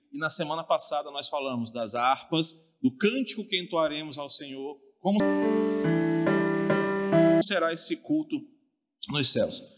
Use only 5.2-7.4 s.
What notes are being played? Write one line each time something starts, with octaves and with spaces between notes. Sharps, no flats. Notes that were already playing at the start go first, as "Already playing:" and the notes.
Already playing: G3 D4
A3
E3
G3
G3
E3 E4